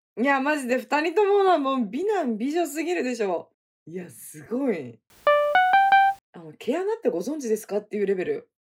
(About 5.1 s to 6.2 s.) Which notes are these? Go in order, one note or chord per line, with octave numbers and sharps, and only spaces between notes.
D5
F#5
G5
G5